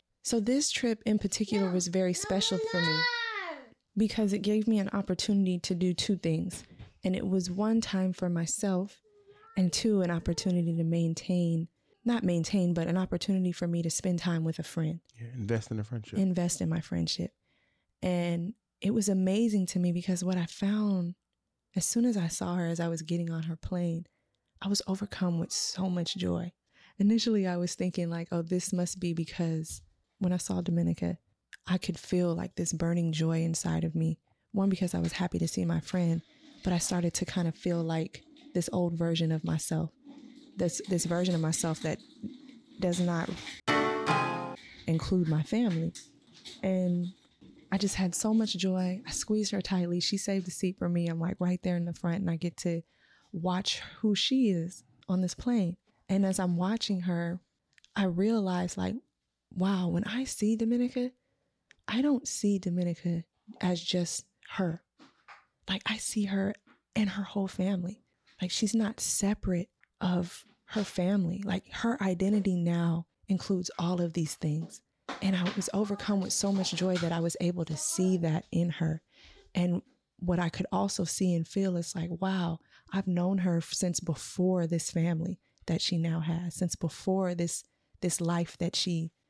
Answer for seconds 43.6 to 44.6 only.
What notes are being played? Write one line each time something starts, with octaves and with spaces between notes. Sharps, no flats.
A3 D4 F#4
C3 F3 G#3 G#5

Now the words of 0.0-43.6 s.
So this trip in particular was very special for me because it gave me an opportunity to do two things. And it was one time for myself and two an opportunity to maintain not maintain but an opportunity for me to spend time with a friend Yeah, invest in a friendship. invest in my friendship. And it was amazing to me because what I found as soon as I saw her as I was getting on her plane, I was overcome with so much joy. Initially, I was thinking, like, oh, this must be because when I saw Dominica, I could feel like this burning joy inside of me. One, because I was happy to see my friend, but I started to kind of feel like this old version of myself, this, this version of myself that does not